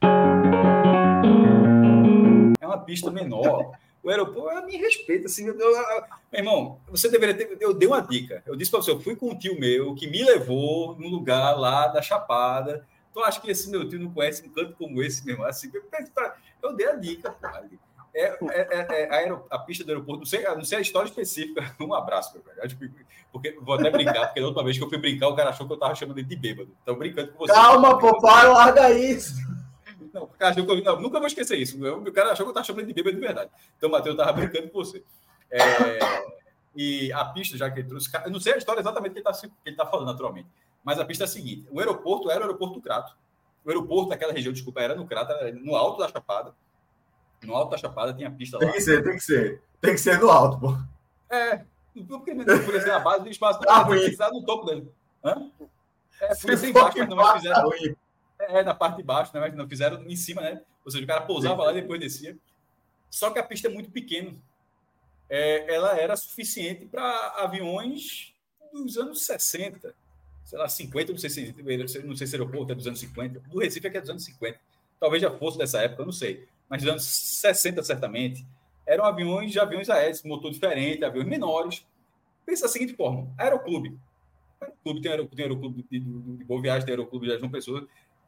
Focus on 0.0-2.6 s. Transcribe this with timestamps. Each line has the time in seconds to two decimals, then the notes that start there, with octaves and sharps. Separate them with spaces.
0.03 F#3 G#4
0.24 F#2
0.44 F#2
0.53 A#4
0.63 F#3 G#4
0.84 F#3
0.93 F#4
1.04 F#2
1.23 G#3 A#3
1.44 A#2
1.65 A#2
1.84 G#3
2.04 G#3
2.25 A#2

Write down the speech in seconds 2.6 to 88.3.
É uma pista menor. O aeroporto, me respeita. Assim, eu, eu, meu irmão, você deveria ter. Eu dei uma dica. Eu disse para você, eu fui com um tio meu que me levou num lugar lá da Chapada. Tu acha que esse meu tio não conhece um canto como esse, meu irmão? Assim, eu dei a dica, porra. É, é, é, é a, aero, a, pista do aeroporto, não sei, não sei a história específica. Um abraço, meu velho. Porque vou até brincar, porque da última vez que eu fui brincar, o cara achou que eu tava chamando ele de bêbado. Então brincando com você. Calma, papai, larga isso. Não, o cara achou que eu, não, nunca vou esquecer isso. O cara achou que eu tava chamando ele de bêbado de verdade. Então, Matheus, eu tava brincando com você. É, e a pista, já que ele trouxe. Eu não sei a história exatamente que ele, tá, que ele tá falando, naturalmente. Mas a pista é a seguinte: o aeroporto era o aeroporto do Crato. O aeroporto daquela região, desculpa, era no Crato, era no alto da Chapada. No alto da Chapada tinha pista lá. Tem que ser, tem que ser. Tem que ser no alto, pô. É, porque não podia ser na base do espaço. Tá ruim. no topo dele. Hã? É, podia ser embaixo, mas não fizeram. Tá é, na parte de baixo, né? Mas não fizeram em cima, né? Ou seja, o cara pousava lá e depois descia. Só que a pista é muito pequena. É, ela era suficiente para aviões dos anos 60, sei lá, 50, não sei se, não sei se aeroporto é dos anos 50. Do Recife é que é dos anos 50. Talvez já fosse dessa época, eu não sei mas nos anos 60, certamente, eram aviões de aviões aéreos, motor diferente, aviões menores. Pensa da seguinte forma: aeroclube. Aeroclube tem aeroclube, tem aeroclube de, de, de Boa Viagem, tem aeroclube de João Pessoa.